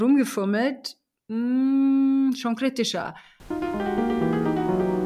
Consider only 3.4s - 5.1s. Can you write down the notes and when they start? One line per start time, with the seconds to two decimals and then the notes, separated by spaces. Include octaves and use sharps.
3.50 D#4 F4
3.62 F4
3.73 G#3 F4
3.80 G4
3.86 F#4
3.98 A#3 G4
4.10 G4
4.21 E3 G4
4.33 G#4
4.45 D#4 G4
4.56 F#4
4.69 F#3 F4
4.80 G4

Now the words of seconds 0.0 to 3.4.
rumgefummelt, hm, schon kritischer.